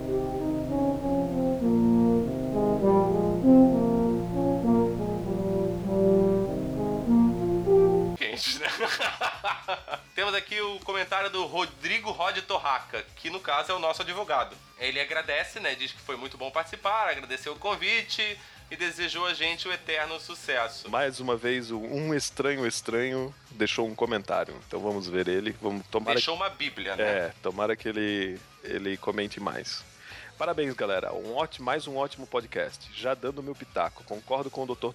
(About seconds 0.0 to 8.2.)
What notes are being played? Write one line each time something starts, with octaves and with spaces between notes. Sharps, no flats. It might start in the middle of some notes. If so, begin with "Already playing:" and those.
Already playing: C3 D#3
G4
C3 D#3 D#4
C#4
C3 F3 C#4
C4
A#2 F3 A#3
C3 D#3
G#3
A#2 F3 G3
G#3
C3 F3 C4
A#3
A#2
F3
C#4
A#2 F3 A#3
G#3
A#2 F3 G3
A#2 F3 G3
C3 D#3
G#3
A#2 F3 A#3
F4
A#2 F3 G4